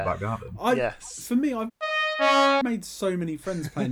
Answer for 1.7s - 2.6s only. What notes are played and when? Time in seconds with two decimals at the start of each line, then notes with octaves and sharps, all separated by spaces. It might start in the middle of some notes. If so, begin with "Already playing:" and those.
1.82 D#5
2.20 C#4